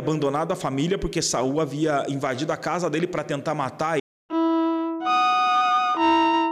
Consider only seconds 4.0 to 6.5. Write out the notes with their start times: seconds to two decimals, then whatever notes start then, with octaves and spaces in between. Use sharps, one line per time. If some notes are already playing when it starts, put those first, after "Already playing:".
4.31 E4
5.03 F#5 D#6
5.98 E4 A#5